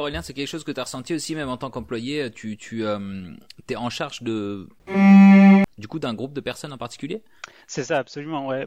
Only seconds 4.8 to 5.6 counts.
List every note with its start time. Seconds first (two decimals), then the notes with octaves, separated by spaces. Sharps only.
4.91 G3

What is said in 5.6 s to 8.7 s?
du coup d'un groupe de personnes en particulier? C'est ça, absolument. Ouais.